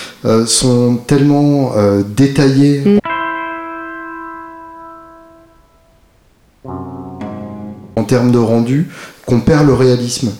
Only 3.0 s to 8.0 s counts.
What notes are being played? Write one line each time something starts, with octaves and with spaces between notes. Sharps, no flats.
E4 C5
F#2 C3
G#2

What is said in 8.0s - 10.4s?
en termes de rendu qu'on perd le réalisme.